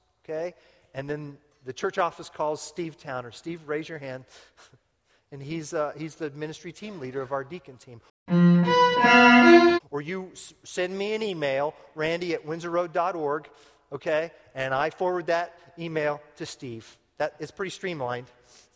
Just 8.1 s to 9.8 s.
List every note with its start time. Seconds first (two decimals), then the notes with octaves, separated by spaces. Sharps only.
8.29 F3
8.66 B4
9.00 B3 F5
9.45 F4